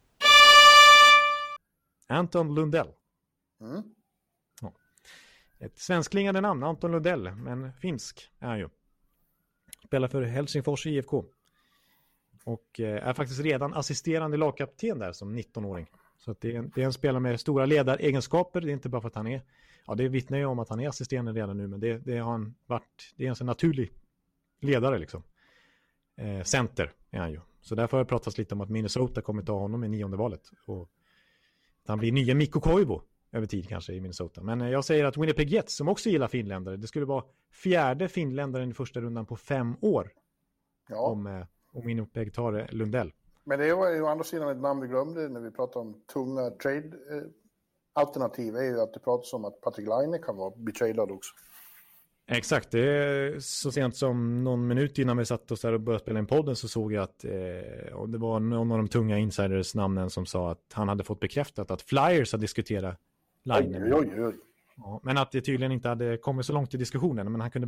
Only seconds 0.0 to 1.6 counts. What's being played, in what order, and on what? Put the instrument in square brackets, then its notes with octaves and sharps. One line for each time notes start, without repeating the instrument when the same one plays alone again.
[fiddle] D5 D6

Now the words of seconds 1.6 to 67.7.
Anton Lundell. Mm. Ja. Ett svensklingande namn, Anton Lundell, men finsk är han ju. Spelar för Helsingfors IFK. Och eh, är faktiskt redan assisterande lagkapten där som 19-åring. Så det, är en, det är en spelare med stora ledaregenskaper. Det är inte bara för att han är... Ja, det vittnar ju om att han är assisterande redan nu, men det, det har han varit... Det är en så naturlig ledare liksom. Eh, center är han ju. Så därför har det pratats lite om att Minnesota kommer ta honom i nionde valet. Och att han blir nya Mikko Koivu över tid kanske i Minnesota. Men eh, jag säger att Winnipeg Jets, som också gillar finländare, det skulle vara fjärde finländaren i första rundan på fem år. Ja. Om, eh, om Winnipeg tar Lundell. Men det var ju å andra sidan ett namn vi glömde när vi pratade om tunga trade-alternativ. är ju att det pratas om att Patrick Laine kan vara betradad också. Exakt, det är så sent som någon minut innan vi satt oss där och började spela in podden så såg jag att eh, det var någon av de tunga insiders namnen som sa att han hade fått bekräftat att Flyers har diskuterat. Oj, oj, oj. Ja, men att det tydligen inte hade kommit så långt i diskussionen, men han kunde